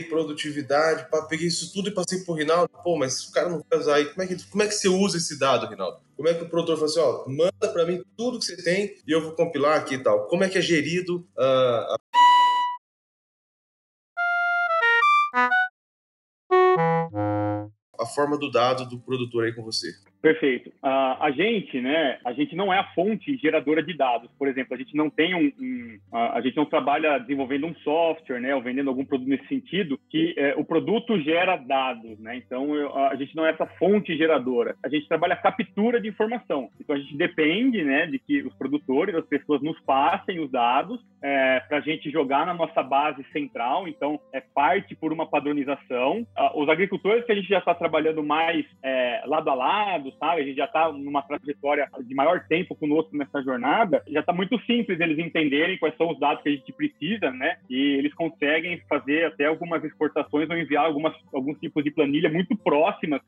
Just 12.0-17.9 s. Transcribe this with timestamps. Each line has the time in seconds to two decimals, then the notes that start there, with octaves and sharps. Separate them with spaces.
12.14 B5
14.18 F5
14.69 E5
14.82 A#4
15.01 D6
15.35 B3
15.51 F#5
16.51 F#4
16.77 E3
17.12 G#2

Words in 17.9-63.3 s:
a forma do dado do produtor aí com você? Perfeito. Uh, a gente, né, a gente não é a fonte geradora de dados. Por exemplo, a gente não tem um, um uh, a gente não trabalha desenvolvendo um software, né, ou vendendo algum produto nesse sentido que uh, o produto gera dados, né. Então eu, a gente não é essa fonte geradora. A gente trabalha captura de informação. Então a gente depende, né, de que os produtores, as pessoas nos passem os dados é, para a gente jogar na nossa base central, então é parte por uma padronização. Ah, os agricultores que a gente já está trabalhando mais é, lado a lado, sabe? A gente já está numa trajetória de maior tempo conosco nessa jornada, já está muito simples eles entenderem quais são os dados que a gente precisa, né? E eles conseguem fazer até algumas exportações ou enviar algumas, alguns tipos de planilha muito próximas